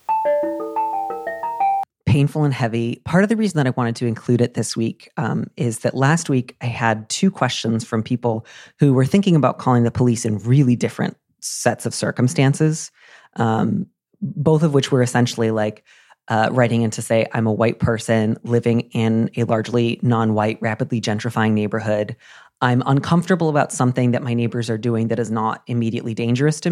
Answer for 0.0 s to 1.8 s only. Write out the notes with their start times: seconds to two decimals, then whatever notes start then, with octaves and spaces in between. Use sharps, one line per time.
0.09 A5
0.25 D5
0.43 E4
0.60 A4
0.76 A5
0.93 G5
1.10 A#4
1.27 E5
1.43 A#5
1.60 G5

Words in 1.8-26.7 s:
painful and heavy. Part of the reason that I wanted to include it this week um, is that last week I had two questions from people who were thinking about calling the police in really different sets of circumstances, um, both of which were essentially like uh, writing in to say, I'm a white person living in a largely non white, rapidly gentrifying neighborhood. I'm uncomfortable about something that my neighbors are doing that is not immediately dangerous to